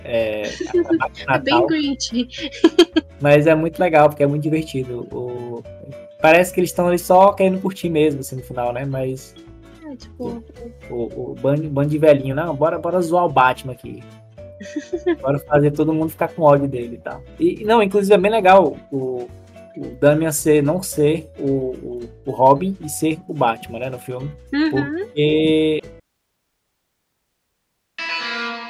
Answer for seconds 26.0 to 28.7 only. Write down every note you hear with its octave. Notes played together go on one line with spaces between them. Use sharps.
E4
B4
A#3